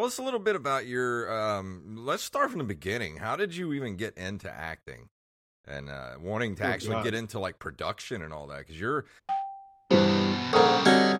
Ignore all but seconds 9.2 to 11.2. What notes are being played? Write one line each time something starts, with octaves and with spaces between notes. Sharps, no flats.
G5
E2 G2 B2 E3 G3 C5
A#1 G#2 G3 C#4 A4 A#4 A#5 D#6
D3 G3 C4 C#4 D#4 F#4 B4 D#5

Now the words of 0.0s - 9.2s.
us a little bit about your. Um, let's start from the beginning. How did you even get into acting, and uh, wanting to actually God. get into like production and all that? Because you're